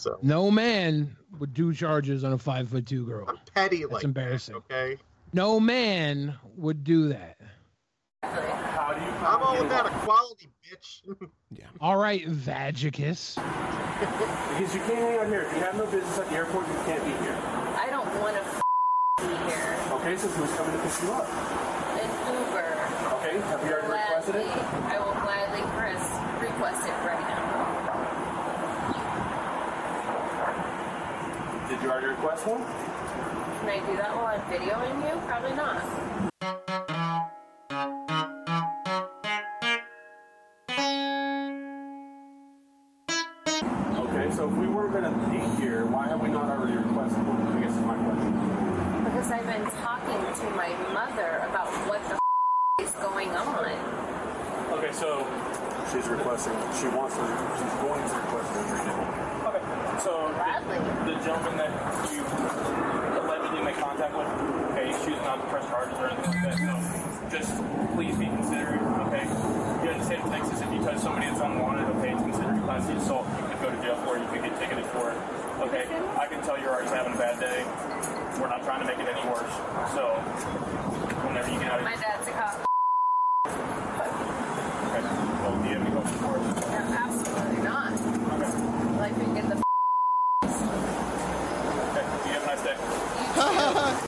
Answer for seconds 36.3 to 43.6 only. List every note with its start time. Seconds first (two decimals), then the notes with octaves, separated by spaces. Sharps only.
36.41 F#3
36.68 F#3
36.88 D#3
36.93 E3
37.70 C#3
38.08 D#3
38.47 E3
38.85 F#3
39.24 G#3
39.62 A#3
40.68 B3
40.77 C#4
43.08 E4
43.46 D#4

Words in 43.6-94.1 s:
Okay, so if we weren't going to be here, why have we not already requested one? I guess is my question. Because I've been talking to my mother about what the is going on. Okay, so she's requesting. She wants to. She's going to request an interview. Okay, so the, the gentleman that you allegedly made contact with, okay, she's not to press charges or anything like that. So just please be considerate. Okay, here in the state of Texas, if you touch somebody that's unwanted, okay, it's considered a class C assault. You could go to jail for it. You could get ticketed for it. Okay, I can tell you're already having a bad day. We're not trying to make it any worse. So whenever you get out of My dad's a cop. Okay. Well, do you have any questions for us? Yeah, absolutely not. Like we get the Okay. You have a nice day.